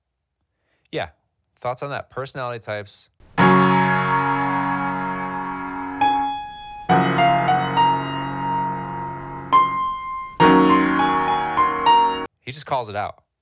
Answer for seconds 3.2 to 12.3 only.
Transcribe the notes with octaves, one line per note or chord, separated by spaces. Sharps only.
F#2 C#3 F#3 C#4
G#5
F#1 F#2 F3 F#5
F5
F#5
A#5
C6
D#2 D#3 F#3 C#4 A#5
C6
G#5
G#5
C6
A#5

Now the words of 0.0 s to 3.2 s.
yeah, thoughts on that? Personality types.